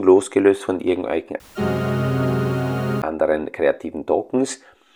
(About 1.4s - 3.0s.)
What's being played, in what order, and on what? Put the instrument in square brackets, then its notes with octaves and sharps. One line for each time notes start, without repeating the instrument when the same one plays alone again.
[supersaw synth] F#2 C3 G#3 F#4 D#5 F6